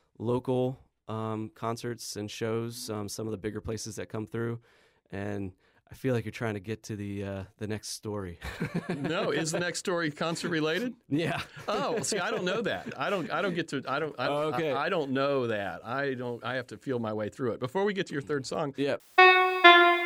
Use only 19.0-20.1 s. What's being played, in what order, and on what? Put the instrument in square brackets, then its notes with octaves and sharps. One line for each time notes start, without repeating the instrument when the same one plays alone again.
[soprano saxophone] F#4
F4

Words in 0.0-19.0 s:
local um, concerts and shows. Um, some of the bigger places that come through, and I feel like you're trying to get to the uh, the next story. No, is the next story concert related? yeah. Oh, see, I don't know that. I don't. I don't get to. I don't. I, Oh, okay. I, I don't know that. I don't. I have to feel my way through it. Before we get to your third song, Yeah.